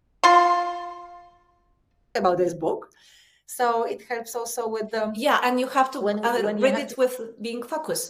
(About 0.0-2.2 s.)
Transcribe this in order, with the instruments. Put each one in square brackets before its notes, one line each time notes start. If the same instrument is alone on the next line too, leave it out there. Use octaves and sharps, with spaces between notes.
[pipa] F4 C6